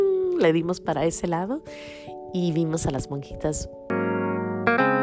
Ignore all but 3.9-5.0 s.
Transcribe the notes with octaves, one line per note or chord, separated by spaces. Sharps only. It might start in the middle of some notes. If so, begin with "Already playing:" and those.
Already playing: G#2 F#3 A#3 C#4
A#3
C#3 G#3 C4